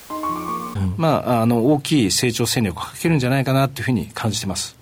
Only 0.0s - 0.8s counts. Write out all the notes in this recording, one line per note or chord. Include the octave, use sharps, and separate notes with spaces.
D#4 C6
C#6
F3
D6
A#3 C#6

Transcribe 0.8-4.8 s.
まあ、あの、大きい成長戦略をかけるんじゃないかなというふうに感じてます。